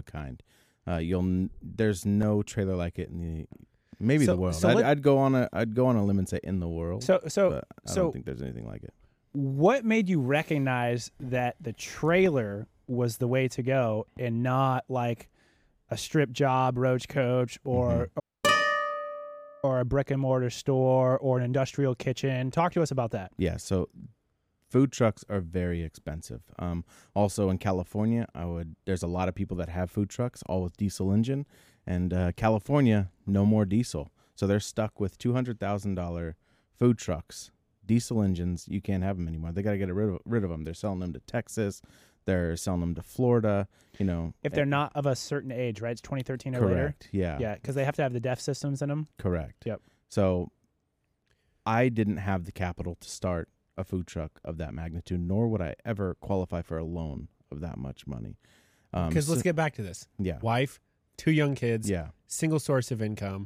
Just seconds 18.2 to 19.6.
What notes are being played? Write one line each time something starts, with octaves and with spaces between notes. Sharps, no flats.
D5 D#5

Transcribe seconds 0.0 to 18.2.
a kind. Uh, you'll n- there's no trailer like it in the maybe So- the world. so I'd, let- I'd go on a I'd go on a limb and say in the world. So, so, but I so don't think there's anything like it. what made you recognize that the trailer was the way to go and not like a strip job roach coach or Mm-hmm.